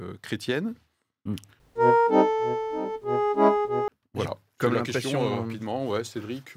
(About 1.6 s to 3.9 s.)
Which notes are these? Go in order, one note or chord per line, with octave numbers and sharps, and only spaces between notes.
B2 A#4
G3 C4 D#4 A4
B2
G3 C4 D#4
B2 G#4
G#3 C#4 E4 G#4
B2 G#4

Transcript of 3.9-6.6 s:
Voilà. comme la question euh, rapidement, ouais, Cédric.